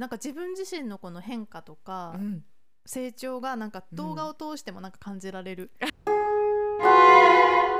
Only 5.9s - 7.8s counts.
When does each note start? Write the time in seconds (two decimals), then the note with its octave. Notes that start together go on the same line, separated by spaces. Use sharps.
6.07 G#4
6.83 F4 F#4 G#4 B4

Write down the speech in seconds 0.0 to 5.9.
なんか自分自身のこの変化とか、うん成長がなんか動画を通してもなんか感じられる